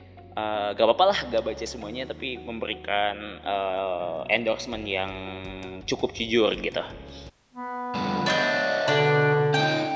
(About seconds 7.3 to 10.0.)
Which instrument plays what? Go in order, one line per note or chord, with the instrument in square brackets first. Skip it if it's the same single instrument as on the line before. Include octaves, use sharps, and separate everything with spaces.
[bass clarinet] B3
[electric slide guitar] F2 D3 G3
[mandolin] D4 G#4 G6 [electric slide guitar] C#5 D#5 E5
[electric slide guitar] B2 [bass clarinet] D3 [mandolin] D4 D5
[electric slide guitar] C#4 D#4 [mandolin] G5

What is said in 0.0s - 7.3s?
uh, gak apa-apa lah gak baca semuanya tapi memberikan uh, endorsement yang cukup jujur gitu.